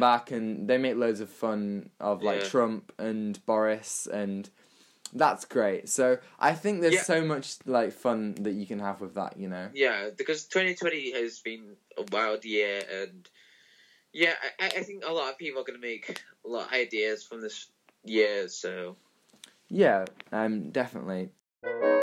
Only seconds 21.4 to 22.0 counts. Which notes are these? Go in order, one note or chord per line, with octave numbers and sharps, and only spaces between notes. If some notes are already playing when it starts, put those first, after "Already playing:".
A#2 B4
G#3 B3 D#4 C#5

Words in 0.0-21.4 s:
back, and they make loads of fun of like Yeah. Trump and Boris, and that's great. So I think there's Yeah. so much like fun that you can have with that, you know. Yeah, because 2020 has been a wild year, and yeah, I, I think a lot of people are going to make a lot of ideas from this year. So Yeah, um, definitely.